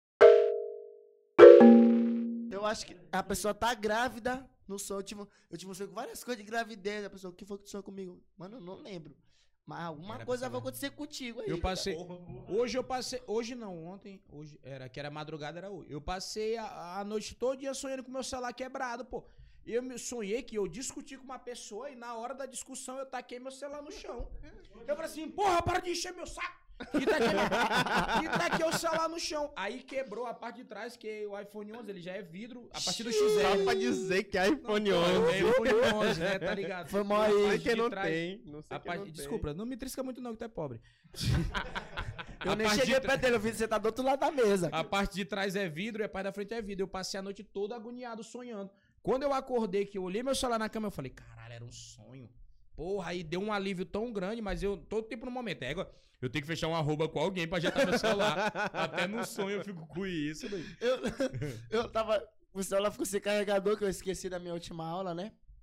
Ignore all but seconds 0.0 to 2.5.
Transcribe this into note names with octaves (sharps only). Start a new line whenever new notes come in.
G#4 A#4 D#5 E5
F4 G#4 A#4 B4 C#5
A#3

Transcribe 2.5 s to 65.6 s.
Eu acho que a pessoa tá grávida no sonho. Eu tive, eu tive um sonho com várias coisas de gravidez. A pessoa, o que foi que tu sonhou comigo? Mano, eu não lembro. Mas alguma Era coisa vai acontecer contigo aí. Eu passei. Hoje eu passei. Hoje não, ontem. Hoje era que era madrugada, era hoje. Eu passei a, a noite todo dia sonhando com meu celular quebrado, pô. Eu me sonhei que eu discuti com uma pessoa e na hora da discussão eu taquei meu celular no chão. Eu falei assim, porra, para de encher meu saco! E taquei, meu- e taquei o celular no chão. Aí quebrou a parte de trás, que o iPhone 11 ele já é vidro, a partir do Só XL. pra dizer que é iPhone Não, 11. É iPhone 11, né? Tá ligado? Foi A aí. Que de não trás- tem. Não sei a que parte- não tem. desculpa, não me trisca muito não, que tu é pobre. Eu A nem cheguei de- perto dele, eu vi que você tá do outro lado da mesa. A parte de trás é vidro e a parte da frente é vidro. Eu passei a noite toda agoniado, sonhando. Quando eu acordei, que eu olhei meu celular na cama, eu falei, caralho, era um sonho. Porra, aí deu um alívio tão grande, mas eu, todo tempo no momento, é, eu tenho que fechar um arroba com alguém pra ajeitar meu celular. Até no sonho eu fico com isso. Eu, eu tava. O celular ficou sem carregador, que eu esqueci da minha última aula, né?